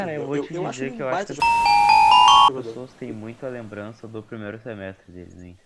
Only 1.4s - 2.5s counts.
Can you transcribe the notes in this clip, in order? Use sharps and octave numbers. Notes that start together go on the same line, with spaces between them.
A#5
G#5
A5
B5
C#6